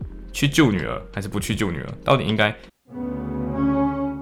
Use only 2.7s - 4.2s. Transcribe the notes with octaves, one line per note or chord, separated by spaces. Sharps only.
D2 C#3 B3
C#4